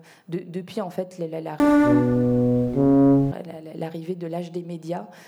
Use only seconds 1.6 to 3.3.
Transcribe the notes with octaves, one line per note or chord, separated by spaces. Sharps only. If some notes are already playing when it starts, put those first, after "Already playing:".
Already playing: D4
B2
C#3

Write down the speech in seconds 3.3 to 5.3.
l'arrivée de l'âge des médias,